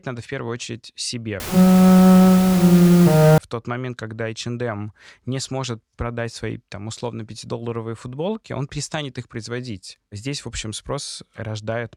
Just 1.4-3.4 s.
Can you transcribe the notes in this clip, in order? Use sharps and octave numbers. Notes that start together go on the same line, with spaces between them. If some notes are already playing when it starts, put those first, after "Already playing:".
F#3
F3
D#3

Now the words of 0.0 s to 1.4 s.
надо в первую очередь себе.